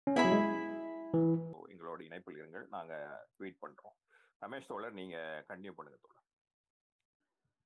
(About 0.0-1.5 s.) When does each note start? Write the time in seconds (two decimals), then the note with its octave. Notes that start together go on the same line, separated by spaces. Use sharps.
0.07 C#4
0.16 B3 E4 G#4 E5 B5
0.25 F#3
0.32 G#3
1.14 E3